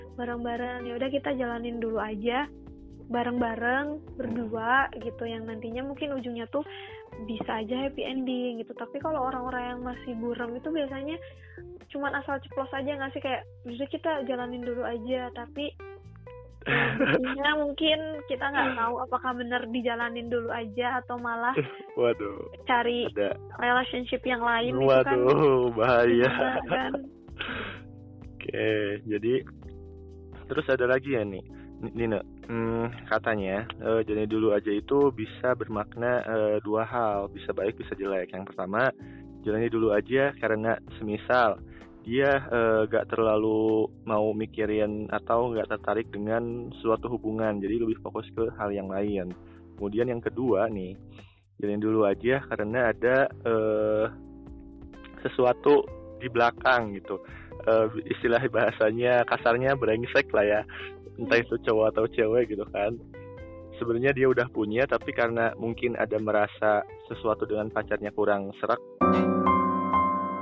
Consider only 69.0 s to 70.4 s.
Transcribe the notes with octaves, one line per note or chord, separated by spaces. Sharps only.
G2 F#3 C4 D6
C6
C6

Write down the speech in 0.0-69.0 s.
bareng-bareng. Ya udah kita jalanin dulu aja bareng-bareng berdua gitu. Yang nantinya mungkin ujungnya tuh bisa aja happy ending gitu. Tapi kalau orang-orang yang masih buram itu biasanya cuman asal ceplos aja nggak sih? Kayak bisa kita jalanin dulu aja tapi ya, mungkin kita nggak tahu apakah benar dijalanin dulu aja atau malah waduh. cari ada. relationship yang lain waduh kan, bahaya. Kan? Oke jadi terus ada lagi ya nih Nina hmm, katanya uh, jadi dulu aja itu bisa bermakna uh, dua hal bisa baik bisa jelek. Yang pertama jalani dulu aja karena semisal dia uh, gak terlalu mau mikirin atau gak tertarik dengan suatu hubungan jadi lebih fokus ke hal yang lain. Kemudian yang kedua nih jalan dulu aja karena ada uh, sesuatu di belakang gitu uh, istilah bahasanya kasarnya brengsek lah ya entah itu cowok atau cewek gitu kan sebenarnya dia udah punya tapi karena mungkin ada merasa sesuatu dengan pacarnya kurang serak